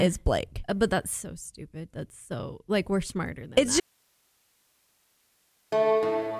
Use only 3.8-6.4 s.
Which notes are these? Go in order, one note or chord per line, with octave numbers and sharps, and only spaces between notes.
A3
A2